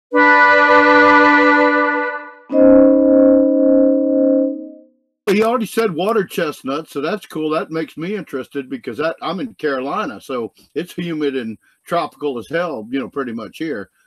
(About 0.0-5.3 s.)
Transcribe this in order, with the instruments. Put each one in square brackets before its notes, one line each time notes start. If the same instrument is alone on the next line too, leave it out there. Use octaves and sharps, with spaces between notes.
[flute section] D4 B4
[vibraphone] B3 C#4 D#4 C5 D#5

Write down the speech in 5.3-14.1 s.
he already said water chestnut, so that's cool. That makes me interested because that I'm in Carolina, so it's humid and tropical as hell. You know, pretty much here.